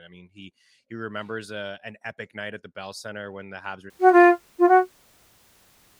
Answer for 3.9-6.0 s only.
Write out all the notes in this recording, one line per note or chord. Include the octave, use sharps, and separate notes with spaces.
F#4
F4
F4
F#4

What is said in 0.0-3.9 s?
I mean, he he remembers a, uh, an epic night at the Bell Center when the Habs were